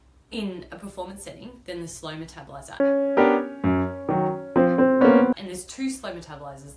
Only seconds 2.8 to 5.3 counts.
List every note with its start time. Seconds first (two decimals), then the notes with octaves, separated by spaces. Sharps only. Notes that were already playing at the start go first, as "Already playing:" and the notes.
Already playing: C#4
3.17 B3 D4 G4 A#4
3.64 F#2
4.09 D#3 F#3
4.56 F3 C4
4.78 C4
5.01 A#3 B3 C#4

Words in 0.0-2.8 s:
in a performance setting than the slow metabolizer.